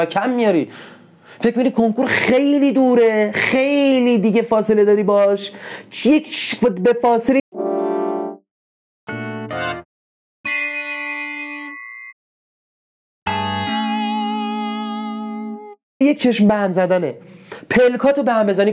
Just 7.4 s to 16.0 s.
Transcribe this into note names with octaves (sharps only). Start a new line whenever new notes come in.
F#3 G3 A3 D4 F4 G4
A#2 A3 D4 F#4 A4 F#6
E2 F4 C5 D5 D#5 F5 F#5
D4 C#6 B6 C7 D#7
G2 A3 G#4 A5
A3 C#4